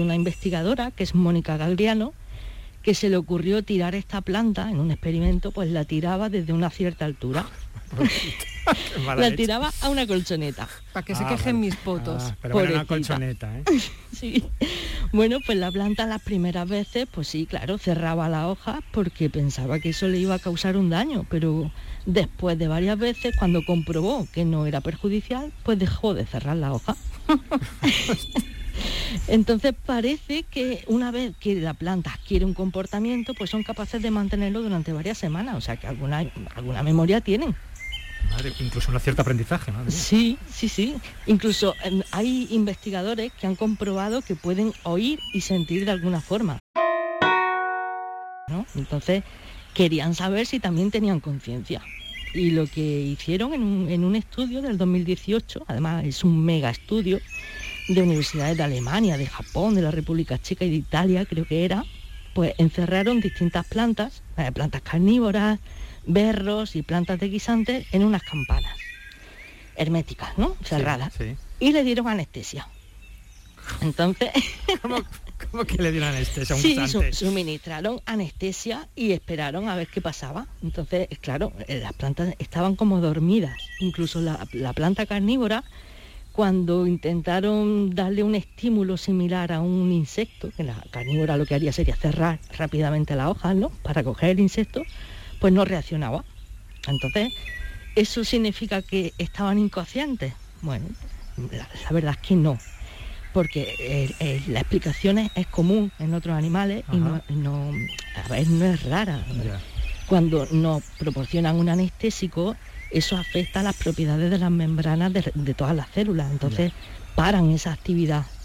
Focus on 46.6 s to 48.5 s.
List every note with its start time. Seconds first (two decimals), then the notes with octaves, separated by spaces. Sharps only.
46.76 E4 F4 D#5
47.22 F#4 A#4 B5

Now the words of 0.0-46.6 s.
una investigadora, que es Mónica Galdiano, que se le ocurrió tirar esta planta en un experimento, pues la tiraba desde una cierta altura. La tiraba a una colchoneta. Para que se Ah, quejen vale. mis potos. Ah, pero bueno, una colchoneta, ¿eh? Sí. Bueno, pues la planta las primeras veces, pues sí, claro, cerraba la hoja porque pensaba que eso le iba a causar un daño, pero después de varias veces, cuando comprobó que no era perjudicial, pues dejó de cerrar la hoja. Entonces parece que una vez que la planta adquiere un comportamiento, pues son capaces de mantenerlo durante varias semanas, o sea que alguna, alguna memoria tienen. Madre, incluso un cierto aprendizaje, mía. Sí, sí, sí. Incluso em, hay investigadores que han comprobado que pueden oír y sentir de alguna forma,